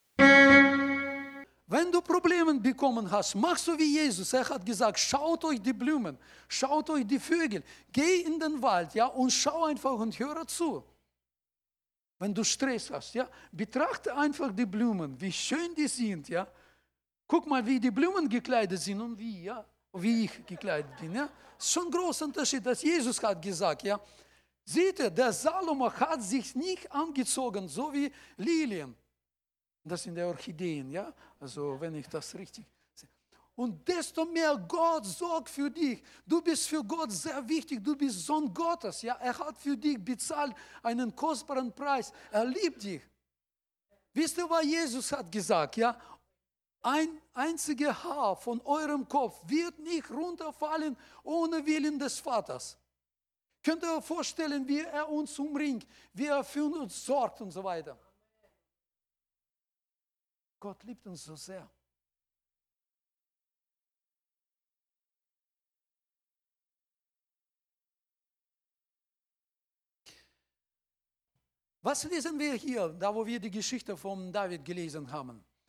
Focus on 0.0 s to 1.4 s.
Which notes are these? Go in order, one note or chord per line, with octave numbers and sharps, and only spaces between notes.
C#4